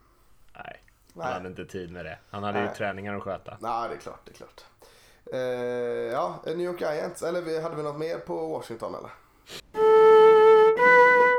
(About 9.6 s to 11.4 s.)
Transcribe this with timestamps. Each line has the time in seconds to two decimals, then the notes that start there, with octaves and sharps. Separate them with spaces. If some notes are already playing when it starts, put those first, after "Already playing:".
9.78 A4
10.79 B4